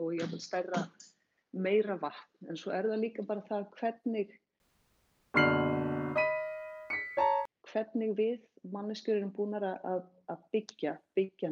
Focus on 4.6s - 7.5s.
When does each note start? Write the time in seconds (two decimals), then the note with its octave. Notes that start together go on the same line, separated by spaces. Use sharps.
5.34 F#1 B2 D3 F6 C7 F#7
6.16 D#5 B5 B6 D#7
6.90 B6 C#7
7.17 C#5 A5 A#5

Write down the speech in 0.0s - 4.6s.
og ég vil stærra meira vatn, en svo er það líka bara það hvernig